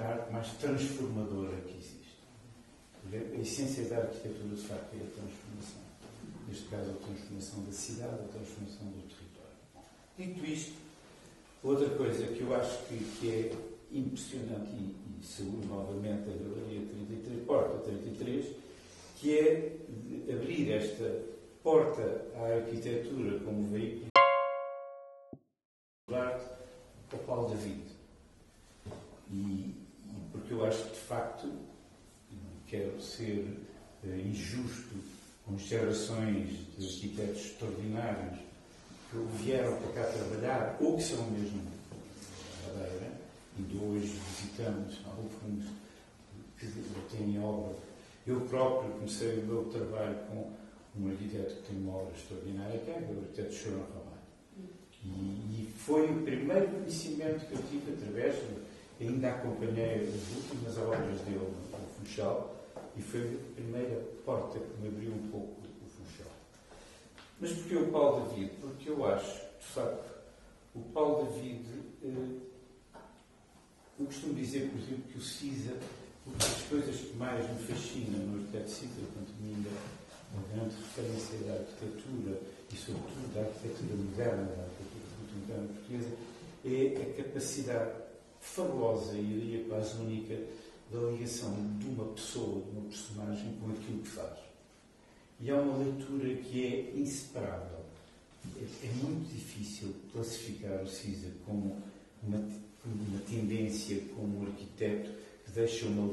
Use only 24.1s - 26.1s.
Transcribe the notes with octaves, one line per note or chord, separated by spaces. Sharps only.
C#5 F5 C6